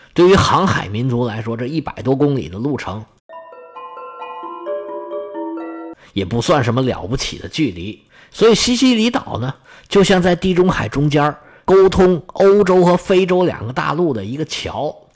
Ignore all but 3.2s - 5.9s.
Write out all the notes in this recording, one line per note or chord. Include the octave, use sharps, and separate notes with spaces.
E5 B5
B4
F5 A5 C6
B4
F5 A5 C6
F4
G#4 D5
F4
G#4 D5
E4
B4 F5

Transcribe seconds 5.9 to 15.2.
也不算什么了不起的距离。所以西西里岛呢，就像在地中海中间沟通欧洲和非洲两个大陆的一个桥。